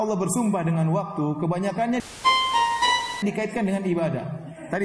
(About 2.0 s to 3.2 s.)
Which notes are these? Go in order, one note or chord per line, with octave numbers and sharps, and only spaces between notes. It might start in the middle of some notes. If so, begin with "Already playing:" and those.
C6
A#5
B5